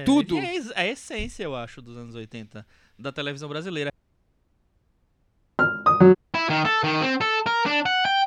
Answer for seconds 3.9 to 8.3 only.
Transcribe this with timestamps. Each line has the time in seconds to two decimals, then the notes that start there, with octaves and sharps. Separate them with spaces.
5.59 F6
5.86 D#6
6.00 F#3
6.34 E4
6.50 D#3
6.65 A4
6.84 D#3
7.02 C4
7.21 A4
7.46 A#4
7.66 D4
7.86 F#5
8.05 G5